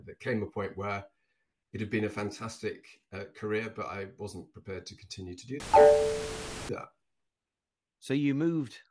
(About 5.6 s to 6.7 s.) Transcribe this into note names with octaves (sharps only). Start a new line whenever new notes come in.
A4 D5 G5 A5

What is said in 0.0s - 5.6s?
there came a point where it had been a fantastic uh, career, but I wasn't prepared to continue to do